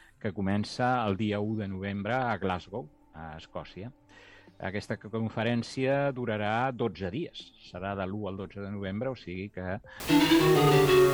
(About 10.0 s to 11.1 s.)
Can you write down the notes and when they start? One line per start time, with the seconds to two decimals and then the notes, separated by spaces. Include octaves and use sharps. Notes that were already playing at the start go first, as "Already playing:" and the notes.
10.09 E3 D4
10.19 E3 D#4
10.29 E4
10.39 D#3 F#4
10.55 D3 G#4
10.66 G#4
10.71 C#3 G4
10.87 F#4